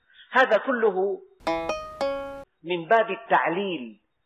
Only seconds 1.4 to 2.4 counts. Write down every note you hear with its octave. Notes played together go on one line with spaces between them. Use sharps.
E3
D#5
C#4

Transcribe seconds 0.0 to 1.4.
هذا كله